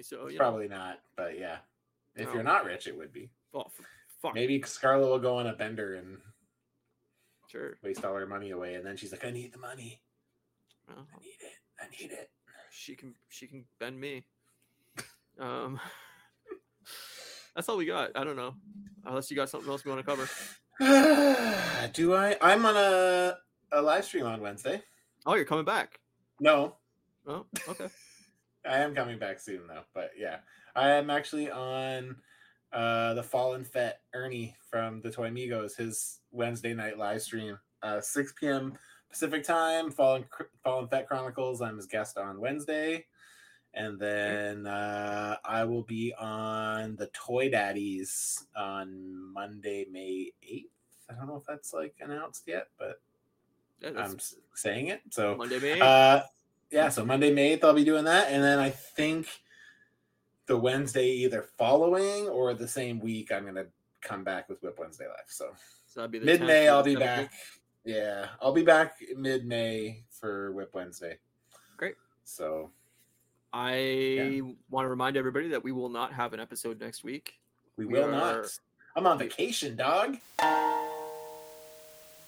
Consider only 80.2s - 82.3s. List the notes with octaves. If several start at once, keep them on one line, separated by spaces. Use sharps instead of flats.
D#3 A5